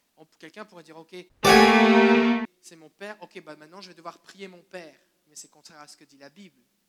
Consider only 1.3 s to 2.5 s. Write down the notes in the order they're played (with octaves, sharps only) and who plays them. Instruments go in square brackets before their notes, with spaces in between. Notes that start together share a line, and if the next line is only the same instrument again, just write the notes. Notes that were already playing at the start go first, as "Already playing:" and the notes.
[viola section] A3 [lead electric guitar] A#3 [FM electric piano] G4 [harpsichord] D5 F#5 G#5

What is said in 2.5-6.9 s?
c'est mon père, ok, bah maintenant je vais devoir prier mon père. Mais c'est contraire à ce que dit la Bible.